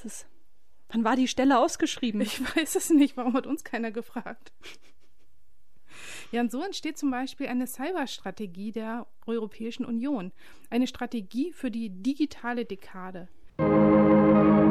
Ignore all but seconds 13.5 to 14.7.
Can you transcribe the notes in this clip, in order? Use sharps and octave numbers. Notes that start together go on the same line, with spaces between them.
D#2 D#3 G#3 C5
D#5
C#5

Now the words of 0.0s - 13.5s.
es. Wann war die Stelle ausgeschrieben? Ich weiß es nicht. Warum hat uns keiner gefragt? Ja, und so entsteht zum Beispiel eine Cyberstrategie der Europäischen Union. Eine Strategie für die digitale Dekade